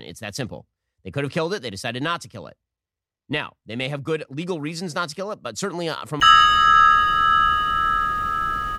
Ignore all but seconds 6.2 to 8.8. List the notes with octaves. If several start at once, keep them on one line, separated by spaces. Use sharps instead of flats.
D#6 E6 G#6 A#6 F#7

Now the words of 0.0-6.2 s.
It's that simple. They could have killed it. They decided not to kill it. Now, they may have good legal reasons not to kill it, but certainly uh, from